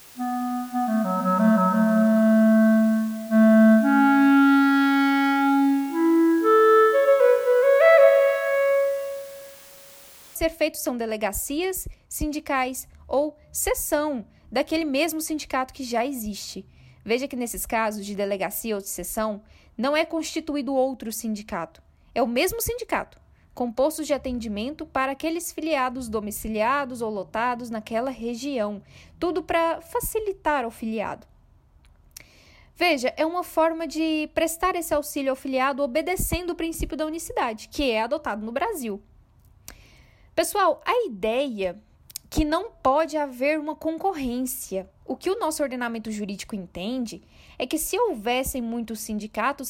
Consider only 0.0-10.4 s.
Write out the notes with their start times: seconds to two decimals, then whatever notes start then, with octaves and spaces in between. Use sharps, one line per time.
0.17 B3
0.70 B3
0.87 A3
1.04 F#3
1.22 F#3
1.39 A3
1.57 F#3
1.74 A3
3.29 A3
3.82 C#4
5.90 E4
6.42 A4
6.94 C#5
7.07 C#5
7.20 B4
7.46 B4
7.63 C#5
7.81 E5
7.98 C#5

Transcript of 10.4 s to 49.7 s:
ser feito são delegacias sindicais ou sessão daquele mesmo sindicato que já existe. Veja que nesses casos de delegacia ou de sessão, não é constituído outro sindicato. É o mesmo sindicato, com postos de atendimento para aqueles filiados domiciliados ou lotados naquela região. Tudo para facilitar ao filiado. Veja, é uma forma de prestar esse auxílio ao filiado obedecendo o princípio da unicidade, que é adotado no Brasil. Pessoal, a ideia que não pode haver uma concorrência. O que o nosso ordenamento jurídico entende é que se houvessem muitos sindicatos